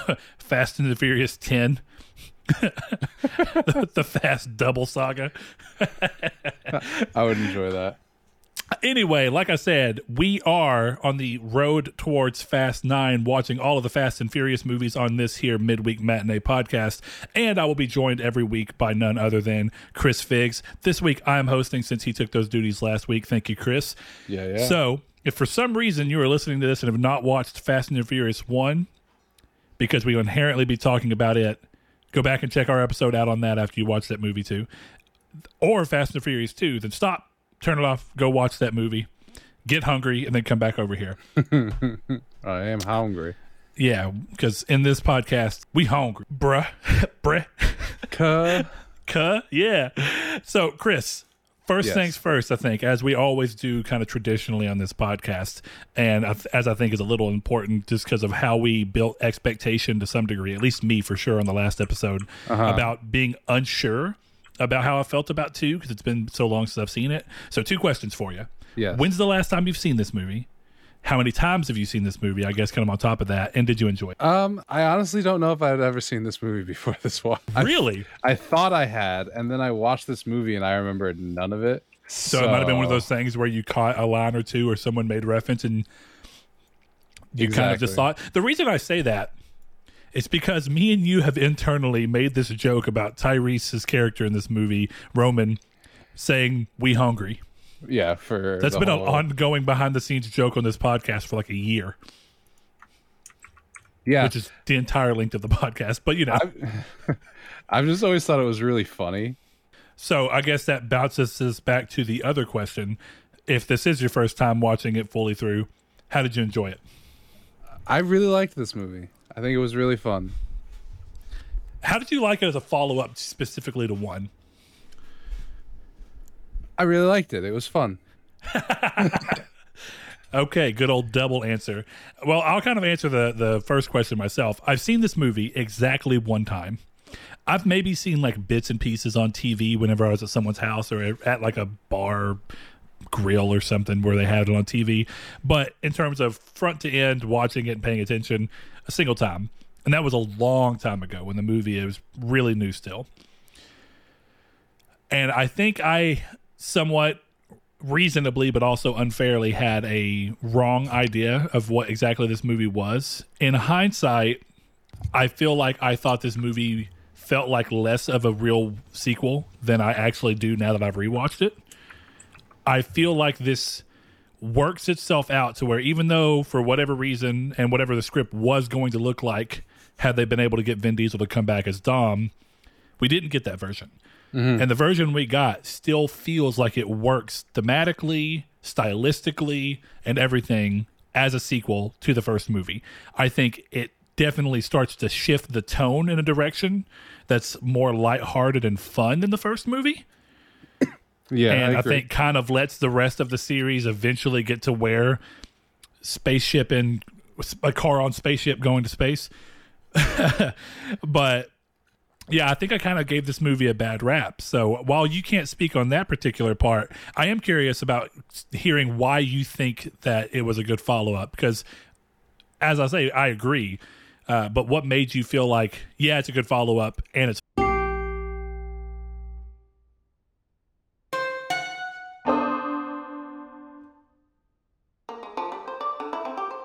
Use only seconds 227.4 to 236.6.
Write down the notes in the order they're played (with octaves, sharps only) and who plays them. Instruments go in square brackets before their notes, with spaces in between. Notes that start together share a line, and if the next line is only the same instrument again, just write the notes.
[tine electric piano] A#1 C7 [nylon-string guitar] G4
[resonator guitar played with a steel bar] C5
F#5
[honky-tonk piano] B3 D4 C5 D#6
[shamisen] A#3
G#3
F3
G3
C5
D5
D3
E4
C4
G4
C5